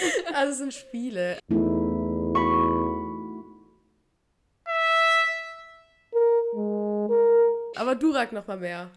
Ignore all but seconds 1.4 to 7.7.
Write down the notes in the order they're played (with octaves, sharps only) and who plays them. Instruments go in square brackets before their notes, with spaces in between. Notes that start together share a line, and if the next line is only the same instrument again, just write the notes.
[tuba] E2 [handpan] A3 D#4 E4
[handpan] F#4 [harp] B5 C#6
[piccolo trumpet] E5
[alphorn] A#4
G#3
A#4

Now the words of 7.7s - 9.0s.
Aber Durak noch mal mehr.